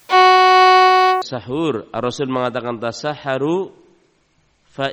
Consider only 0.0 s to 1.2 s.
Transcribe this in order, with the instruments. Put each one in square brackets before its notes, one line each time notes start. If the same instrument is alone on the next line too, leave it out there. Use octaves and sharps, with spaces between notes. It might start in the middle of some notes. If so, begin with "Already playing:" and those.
[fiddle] F#4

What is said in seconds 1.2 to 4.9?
sahur. Rasul mengatakan tasaharu fa